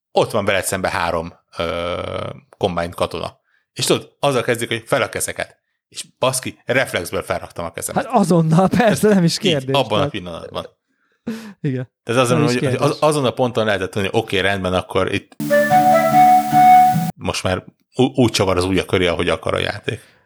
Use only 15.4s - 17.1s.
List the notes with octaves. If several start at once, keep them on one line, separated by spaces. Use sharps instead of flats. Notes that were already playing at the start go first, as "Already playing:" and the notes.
Already playing: D3 A3 D4
D5
D3 A3 D4 F#5
E5
D3 A3 D4 F#5
D3 A3 D4 F#5
E3 G3